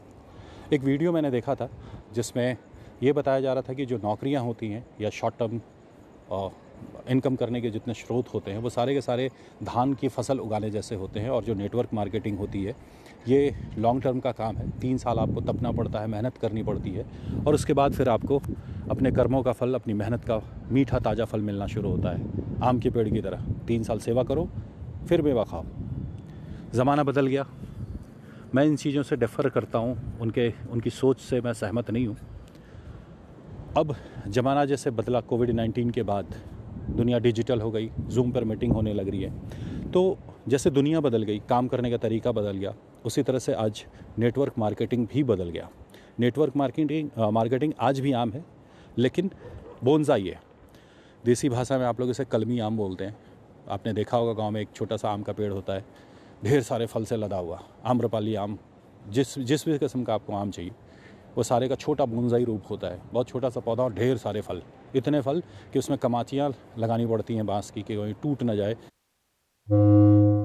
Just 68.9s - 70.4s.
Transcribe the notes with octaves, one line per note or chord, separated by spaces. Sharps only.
G#2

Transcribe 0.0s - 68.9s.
एक वीडियो मैंने देखा था, जिसमें ये बताया जा रहा था कि जो नौकरियाँ होती हैं या शॉर्ट टर्म इनकम करने के जितने स्रोत होते हैं, वो सारे के सारे धान की फ़सल उगाने जैसे होते हैं और जो नेटवर्क मार्केटिंग होती है, ये लॉन्ग टर्म का काम है। तीन साल आपको तपना पड़ता है, मेहनत करनी पड़ती है और उसके बाद फिर आपको अपने कर्मों का फल, अपनी मेहनत का मीठा ताज़ा फल मिलना शुरू होता है। आम के पेड़ की तरह। तीन साल सेवा करो, फिर मेवा खाओ। ज़माना बदल गया। मैं इन चीज़ों से डिफ़र करता हूँ। उनके, उनकी सोच से मैं सहमत नहीं हूँ। अब ज़माना जैसे बदला कोविड नाइन्टीन के बाद दुनिया डिजिटल हो गई जूम पर मीटिंग होने लग रही है। तो जैसे दुनिया बदल गई, काम करने का तरीका बदल गया, उसी तरह से आज नेटवर्क मार्केटिंग भी बदल गया। नेटवर्क मार्केटिंग मार्केटिंग आज भी आम है, लेकिन बोनजाई है। देसी भाषा में आप लोग इसे कलमी आम बोलते हैं। आपने देखा होगा गाँव में एक छोटा सा आम का पेड़ होता है, ढेर सारे फल से लदा हुआ, आम्रपाली आम, जिस जिस भी किस्म का आपको आम चाहिए, वो सारे का छोटा बोनजाई रूप होता है, बहुत छोटा सा पौधा और ढेर सारे फल। इतने फल कि उसमें कमाचियाँ लगानी पड़ती हैं बाँस की कि वहीं टूट ना जाए,